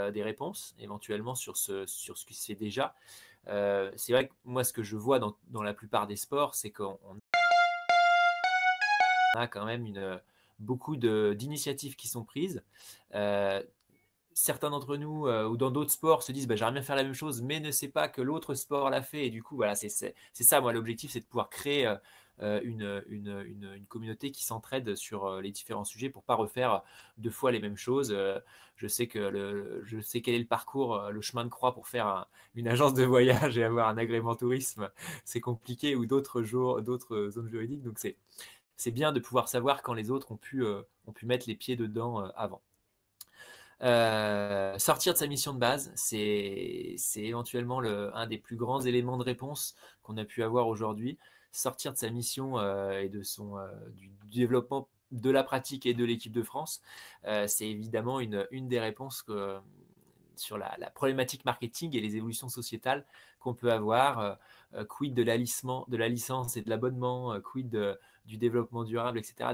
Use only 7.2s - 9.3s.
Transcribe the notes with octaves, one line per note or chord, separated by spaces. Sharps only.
F5
F5
F5
F#5
G#5
F#5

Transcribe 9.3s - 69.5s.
a quand même beaucoup d'initiatives qui sont prises certains d'entre nous euh, ou dans d'autres sports se disent bah, j'aimerais bien faire la même chose, mais ne sait pas que l'autre sport l'a fait. Et du coup, voilà, c'est ça, moi, l'objectif, c'est de pouvoir créer euh, euh, une, une, communauté qui s'entraide sur les différents sujets pour pas refaire deux fois les mêmes choses. je, sais que le, je sais quel est le parcours, le chemin de croix pour faire une agence de voyage et avoir un agrément tourisme. C'est compliqué ou d'autres jours, d'autres zones juridiques. Donc, c'est bien de pouvoir savoir quand les autres ont pu, ont pu mettre les pieds dedans avant. Euh, sortir de sa mission de base, c'est éventuellement le, un des plus grands éléments de réponse qu'on a pu avoir aujourd'hui. Sortir de sa mission euh, et de son, euh, du, développement de la pratique et de l'équipe de France, c'est évidemment une, des réponses sur la, problématique marketing et les évolutions sociétales qu'on peut avoir. quid de la, de la licence et de l'abonnement, quid du développement durable, etc.